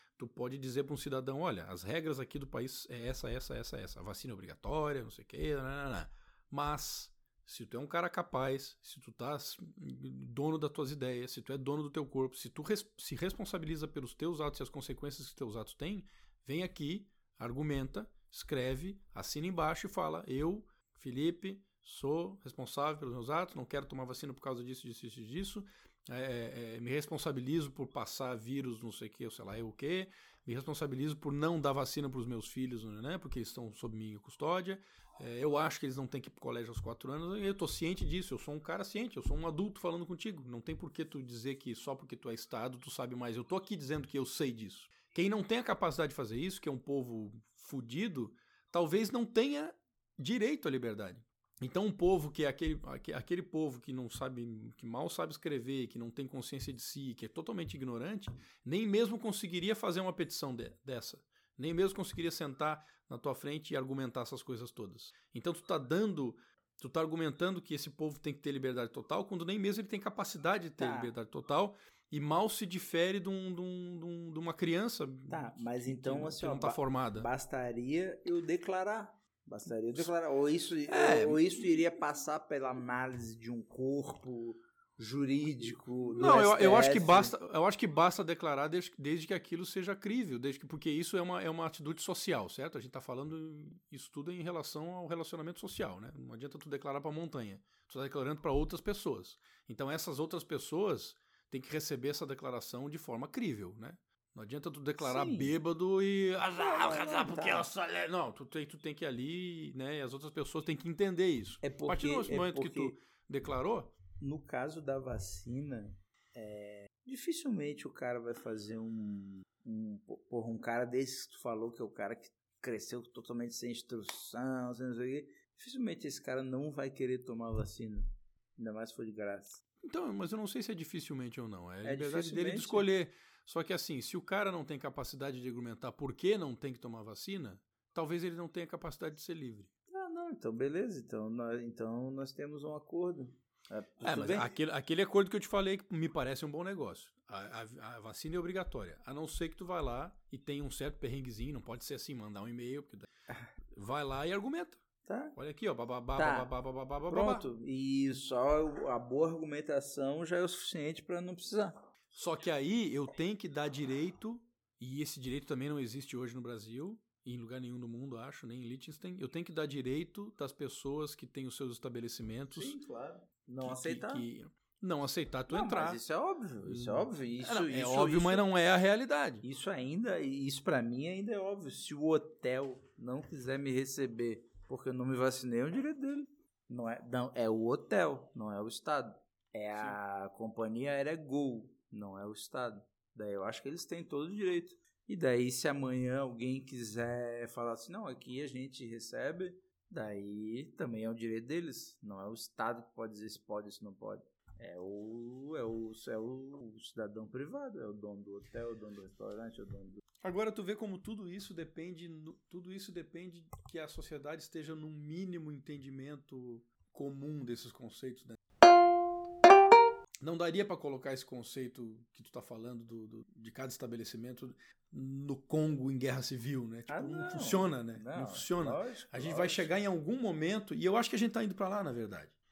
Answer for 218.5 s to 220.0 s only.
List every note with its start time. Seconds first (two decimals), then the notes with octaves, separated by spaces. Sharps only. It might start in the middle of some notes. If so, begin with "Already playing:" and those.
218.62 F4
219.44 F4
219.50 G4
219.72 A#4